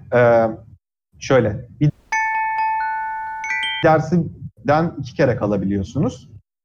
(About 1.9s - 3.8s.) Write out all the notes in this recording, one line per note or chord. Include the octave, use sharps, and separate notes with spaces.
A5 A6 C#7
A5
A5
F#6
F#6
F#6
C#7
G6 B6 D7
G7